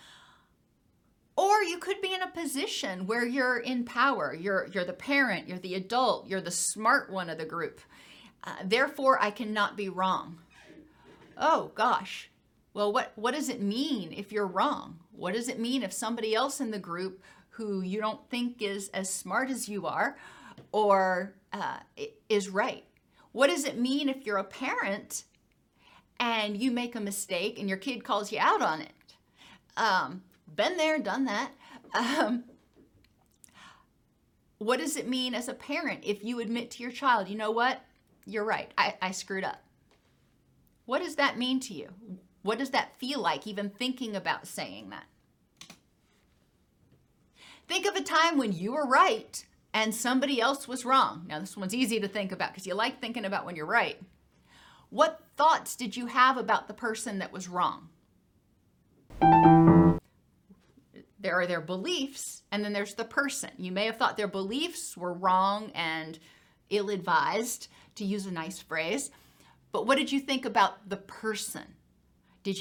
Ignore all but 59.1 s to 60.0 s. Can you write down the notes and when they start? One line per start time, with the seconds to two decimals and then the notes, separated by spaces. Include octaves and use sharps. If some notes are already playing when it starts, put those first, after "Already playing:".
59.22 E3 G5
59.32 A5
59.43 E3 G5
59.67 F2